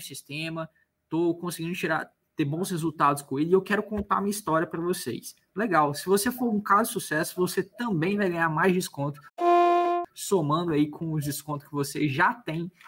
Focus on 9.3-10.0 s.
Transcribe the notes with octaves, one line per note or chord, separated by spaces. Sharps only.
F4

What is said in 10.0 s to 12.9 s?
somando aí com os descontos que você já tem